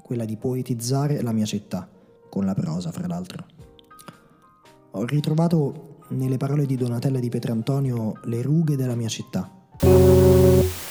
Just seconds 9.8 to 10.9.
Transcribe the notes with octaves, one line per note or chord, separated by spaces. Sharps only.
F2 C3 F#3 F#4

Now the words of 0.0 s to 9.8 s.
quella di poetizzare la mia città, con la prosa fra l'altro. Ho ritrovato nelle parole di Donatella di Petrantonio le rughe della mia città,